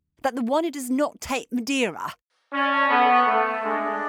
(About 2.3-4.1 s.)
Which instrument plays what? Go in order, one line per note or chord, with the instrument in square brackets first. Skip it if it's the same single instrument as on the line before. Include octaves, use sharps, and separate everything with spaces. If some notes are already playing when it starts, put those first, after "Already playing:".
[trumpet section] C#4 [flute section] D5
[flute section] A5
[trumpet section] B3 [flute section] A4
[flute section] C#6
[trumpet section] A3 [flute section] A4
[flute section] E5
[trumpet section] G#3 [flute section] D4
[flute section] D4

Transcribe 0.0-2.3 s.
that the one who does not take Madeira